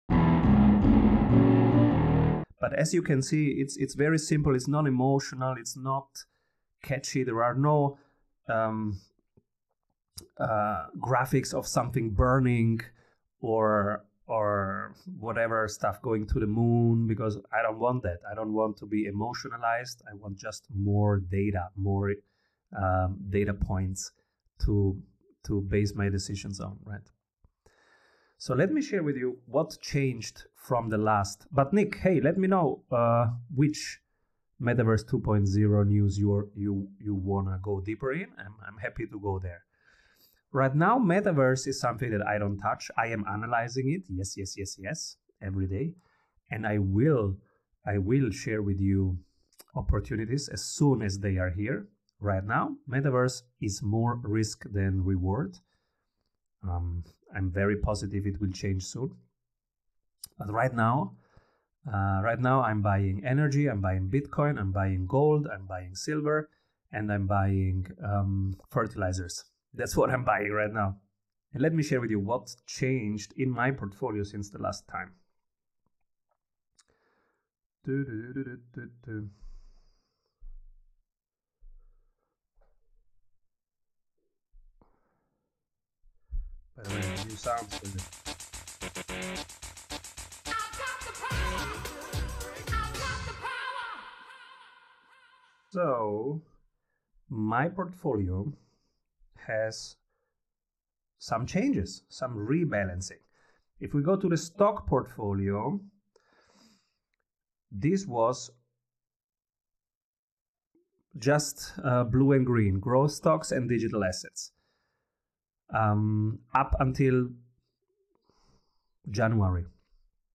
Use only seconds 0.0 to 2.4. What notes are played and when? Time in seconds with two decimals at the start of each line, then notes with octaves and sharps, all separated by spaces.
0.10 B1 E2
0.43 C2 G#2
0.82 F#1 C#2 A2
1.29 A#2 C#3 F#3
1.72 A#2 D4
1.91 D#1